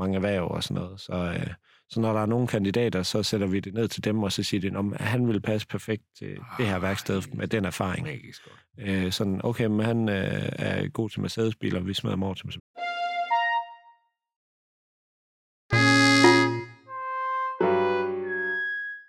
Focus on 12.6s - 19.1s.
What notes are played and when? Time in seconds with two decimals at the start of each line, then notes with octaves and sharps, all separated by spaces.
12.79 F5
13.30 A#5
15.73 A#2 C#4 G#4
16.24 F4
16.89 C5
17.61 G2 F#3 B4
18.25 G#6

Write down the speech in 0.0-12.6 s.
mange erhverv og sådan noget. Så, øh, så når der er nogle kandidater, så sætter vi det ned til dem, og så siger de, at han vil passe perfekt til det her værksted med den erfaring. Øh, sådan, okay, men han øh, er god til Mercedes-biler, vi smider ham over til